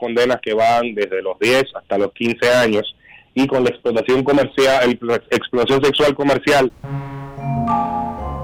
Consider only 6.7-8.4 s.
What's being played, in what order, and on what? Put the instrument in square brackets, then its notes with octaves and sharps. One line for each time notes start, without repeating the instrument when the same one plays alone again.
[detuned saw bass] C#3
[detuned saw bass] C#3 [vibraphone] A#3 F5
[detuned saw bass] F2
[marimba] G#5 A5 D6
[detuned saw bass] C#2 [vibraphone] C5 F#5 C6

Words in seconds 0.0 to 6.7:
condenas que van desde los 10 hasta los 15 años y con la explotación comercial, explotación sexual comercial,